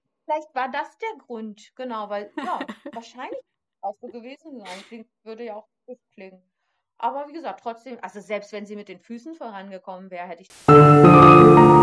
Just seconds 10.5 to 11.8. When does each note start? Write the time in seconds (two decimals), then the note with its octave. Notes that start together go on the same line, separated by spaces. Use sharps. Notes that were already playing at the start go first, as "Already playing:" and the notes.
10.68 D3 E6
11.03 F3 D#6
11.14 D6
11.22 D#6
11.40 A3
11.57 A#5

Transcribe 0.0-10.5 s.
Vielleicht war das der Grund. Genau, weil, ja, wahrscheinlich auch so gewesen sein. Klingt, würde ja auch gut klingen. Aber wie gesagt, trotzdem, also selbst wenn sie mit den Füßen vorangekommen wäre, hätte ich